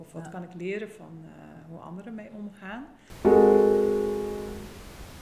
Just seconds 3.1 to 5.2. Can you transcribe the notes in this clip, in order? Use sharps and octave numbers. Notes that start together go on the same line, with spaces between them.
G#3 C4 F#4 A4 A#4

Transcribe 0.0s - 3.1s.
Of wat ja. kan ik leren van uh, hoe anderen mee omgaan?